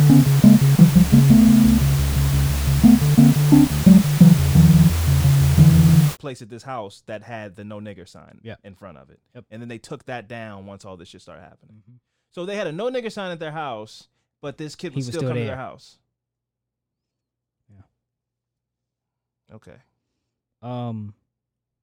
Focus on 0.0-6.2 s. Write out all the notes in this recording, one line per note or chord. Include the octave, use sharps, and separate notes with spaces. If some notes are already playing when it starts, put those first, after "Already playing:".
Already playing: D3
C#3 B3 C#4
C#3
C#3 G#3 A#3
C#3
C#3 E3 F#3
C#2 F3 G3
C#3 G#3 A#3
C#2 A3 B3
C#3
C#2
C#3
C#2
C#3
C#2
C#2
C#3
D2 A3 B3
D3
D3 A#3 C4
D3
D2 C4 D4
D2
D2 F#3 G#3
D3
C#3 E3 F#3
E2
E2 D#3 F3
E2
E2
C#3
C#3
E2
F2 D3 E3
D3
D3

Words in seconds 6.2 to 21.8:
place at this house that had the no nigger sign Yeah. in front of it. Yep. And then they took that down once all this shit started happening. So they had a no nigger sign at their house, but this kid was, was still, still coming to their house. Yeah. Okay. Um.